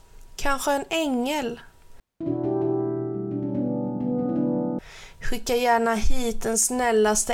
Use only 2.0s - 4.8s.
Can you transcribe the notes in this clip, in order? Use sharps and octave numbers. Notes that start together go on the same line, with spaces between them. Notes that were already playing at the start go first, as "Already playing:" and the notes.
E4
B2 D4 F#4
A3 E4 G4
B2 E4 G4
A3
B2
G3
B2 D4
C#4
G3
B3 D4
D3
F#3 A3
D3 B3
F#3 A3 C#4
E4
D3 B3 D4
F#3 A3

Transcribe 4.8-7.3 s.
Skicka gärna hit den snällaste